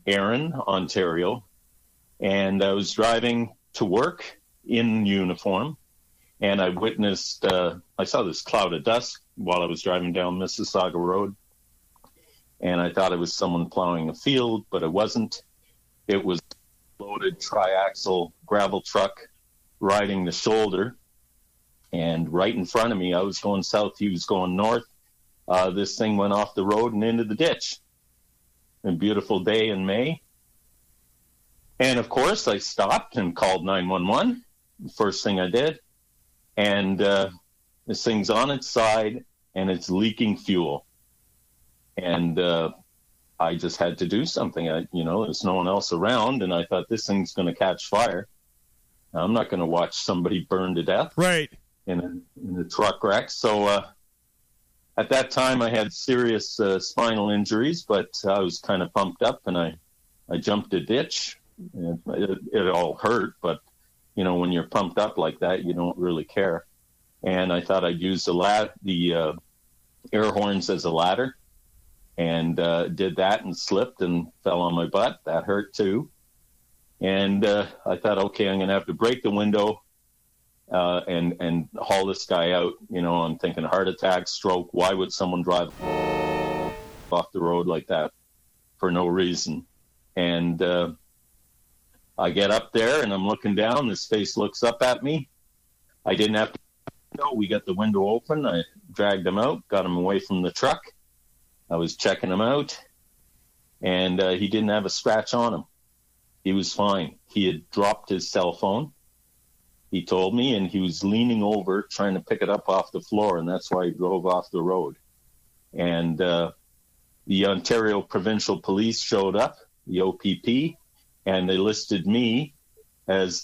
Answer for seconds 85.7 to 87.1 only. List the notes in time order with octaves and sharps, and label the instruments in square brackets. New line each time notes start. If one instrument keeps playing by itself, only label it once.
[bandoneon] D#2 F#3 [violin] A4 D#5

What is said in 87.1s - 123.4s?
off the road like that for no reason? And uh, I get up there and I'm looking down. This face looks up at me. I didn't have to. No, we got the window open. I dragged him out, got him away from the truck. I was checking him out and uh, he didn't have a scratch on him. He was fine. He had dropped his cell phone. He told me, and he was leaning over trying to pick it up off the floor, and that's why he drove off the road. And uh, the Ontario Provincial Police showed up, the OPP, and they listed me as